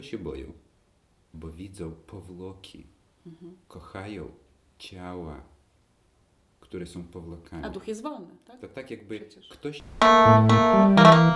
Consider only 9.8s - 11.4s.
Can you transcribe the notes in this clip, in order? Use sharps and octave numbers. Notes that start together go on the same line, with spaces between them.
A3 A#3
A2
A3 A#3
G3
E3 A#3
A3
A#3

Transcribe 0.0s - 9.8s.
się boją? Bo widzą powłoki, kochają ciała, które są powlokami. A duch jest wolny, tak? To tak jakby Przecież. ktoś